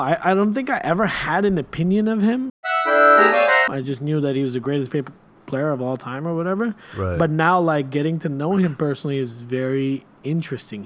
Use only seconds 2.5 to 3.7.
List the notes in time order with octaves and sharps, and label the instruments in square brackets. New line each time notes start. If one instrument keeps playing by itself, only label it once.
[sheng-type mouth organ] E5 F#5 E6
D4 E4 A4 G5 B5
A3 B3 G4 G#4 A#5 E6
C#5 D5 F5 G5 G#5 E6
C5 E5 F#5 A#5 C6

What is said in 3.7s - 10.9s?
I just knew that he was the greatest paper player of all time or whatever. Right. But now, like, getting to know him personally is very interesting.